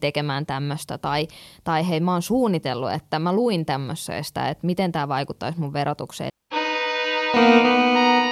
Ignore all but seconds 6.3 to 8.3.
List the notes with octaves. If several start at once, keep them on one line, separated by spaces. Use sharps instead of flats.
D#4 B4
A#3 B3
B3
A#5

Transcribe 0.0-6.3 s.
tekemään tämmöistä tai, tai hei mä oon suunnitellut, että mä luin tämmöisestä, että miten tämä vaikuttaisi mun verotukseen.